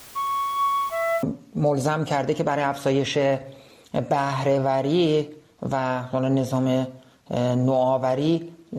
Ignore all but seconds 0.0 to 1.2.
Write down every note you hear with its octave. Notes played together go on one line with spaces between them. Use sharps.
C#6
E5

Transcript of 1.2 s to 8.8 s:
ملزم کرده که برای افزایش بهرهوری و نظام نوآوری